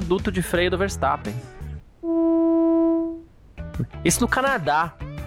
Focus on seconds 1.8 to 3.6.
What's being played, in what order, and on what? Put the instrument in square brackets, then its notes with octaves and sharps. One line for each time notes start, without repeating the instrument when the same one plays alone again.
[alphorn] E4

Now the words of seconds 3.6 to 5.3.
Isso no Canadá,